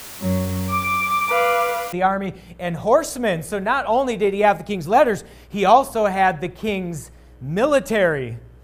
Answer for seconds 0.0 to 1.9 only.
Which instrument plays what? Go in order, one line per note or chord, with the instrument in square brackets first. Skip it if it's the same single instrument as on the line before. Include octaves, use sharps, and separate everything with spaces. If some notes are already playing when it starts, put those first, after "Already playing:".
[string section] F#2 F#3
D6
[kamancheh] B4 F5